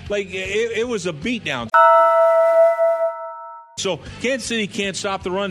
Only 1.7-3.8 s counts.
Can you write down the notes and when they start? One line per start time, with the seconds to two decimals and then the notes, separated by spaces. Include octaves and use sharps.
1.74 E5 A#5 E6 F#6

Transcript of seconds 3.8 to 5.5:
So Kansas City can't stop the run.